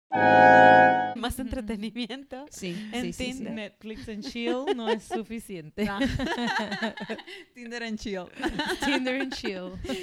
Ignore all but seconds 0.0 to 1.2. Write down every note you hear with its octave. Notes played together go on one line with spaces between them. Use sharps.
A1 G#3 C4 D#4 F#5 G#5